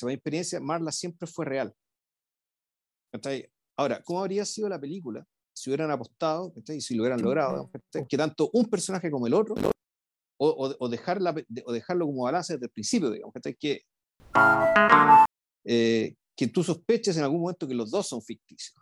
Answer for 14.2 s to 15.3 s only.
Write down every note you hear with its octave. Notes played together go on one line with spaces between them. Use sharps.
A2 C#3 F6
E5
G#3
D3 F#3 A#3 C6
A5